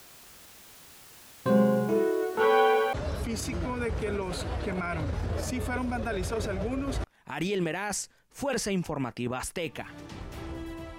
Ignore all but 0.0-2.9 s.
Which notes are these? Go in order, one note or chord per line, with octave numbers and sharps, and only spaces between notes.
C3 F#3 G#3 C5
E4 F#4 A4 D#5
B3 A4 B4 C#5 G5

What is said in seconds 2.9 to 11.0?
físico de que los quemaron. Sí fueron vandalizados algunos. Ariel Meraz, Fuerza Informativa Azteca.